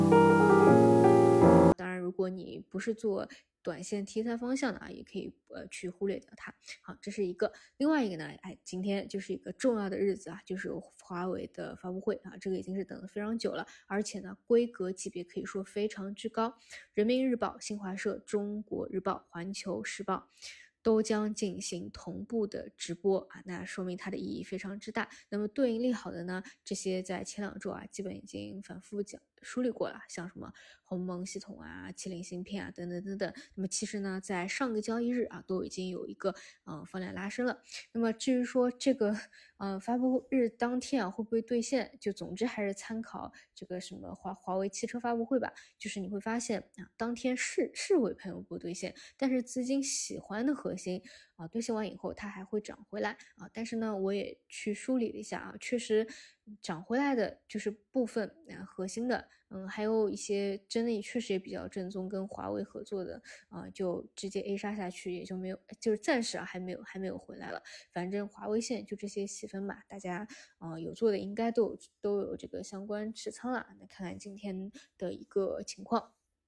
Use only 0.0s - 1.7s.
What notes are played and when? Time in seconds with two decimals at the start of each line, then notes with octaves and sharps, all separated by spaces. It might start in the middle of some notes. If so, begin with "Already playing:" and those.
Already playing: G2 E3 G3
0.12 A#4
0.30 A#4
0.40 G#4
0.50 G4
0.60 G#4
0.67 A#2 F3 A#3 C#4
1.04 G4
1.41 F2 E3 A#3 C#4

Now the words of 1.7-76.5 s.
当然，如果你不是做。短线题材方向的啊，也可以呃去忽略掉它。好，这是一个。另外一个呢，哎，今天就是一个重要的日子啊，就是华为的发布会啊，这个已经是等了非常久了，而且呢，规格级别可以说非常之高。人民日报、新华社、中国日报、环球时报。都将进行同步的直播啊，那说明它的意义非常之大。那么对应利好的呢，这些在前两周啊，基本已经反复讲梳理过了，像什么鸿蒙系统啊、麒麟芯片啊等等等等。那么其实呢，在上个交易日啊，都已经有一个嗯放量拉升了。那么至于说这个嗯发布日当天啊会不会兑现，就总之还是参考这个什么华华为汽车发布会吧。就是你会发现啊，当天是是会喷不兑现，但是资金喜欢的核心啊，兑现完以后它还会涨回来啊，但是呢，我也去梳理了一下啊，确实 涨回来的就是部分啊核心的，嗯，还有一些真的确实也比较正宗，跟华为合作的啊，就直接 A 杀下去，也就没有，就是暂时啊还没有还没有回来了。反正华为线就这些细分吧，大家啊有做的应该都有都有这个相关持仓了，那看看今天的一个情况。